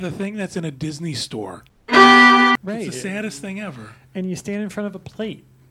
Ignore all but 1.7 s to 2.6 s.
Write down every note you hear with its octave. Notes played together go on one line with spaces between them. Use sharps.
B3 G4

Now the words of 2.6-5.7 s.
Right. It's the saddest thing ever. and you stand in front of a plate.